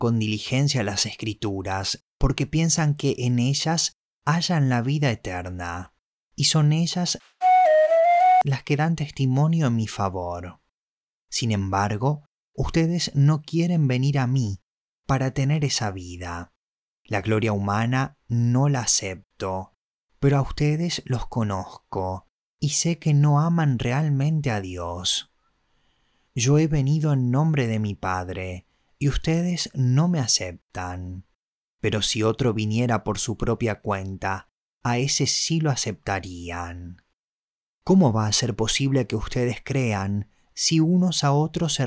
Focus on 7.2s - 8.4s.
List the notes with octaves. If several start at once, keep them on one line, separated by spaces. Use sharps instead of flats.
F#5
D#5
E5
F5
F#5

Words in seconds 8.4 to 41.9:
las que dan testimonio en mi favor. Sin embargo, ustedes no quieren venir a mí para tener esa vida. La gloria humana no la acepto, pero a ustedes los conozco y sé que no aman realmente a Dios. Yo he venido en nombre de mi Padre, y ustedes no me aceptan. Pero si otro viniera por su propia cuenta, a ese sí lo aceptarían. ¿Cómo va a ser posible que ustedes crean si unos a otros se